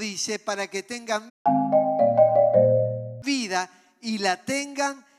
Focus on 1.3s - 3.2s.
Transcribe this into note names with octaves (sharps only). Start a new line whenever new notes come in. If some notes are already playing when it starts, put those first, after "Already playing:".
D#3 G#3 C4 F5 G#5
D#5 G5
A#2 G3 A#3 D5 F5
D#5 G5
D5 F5
A#2 G3 A#3 C5 D#5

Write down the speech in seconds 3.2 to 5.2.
vida y la tengan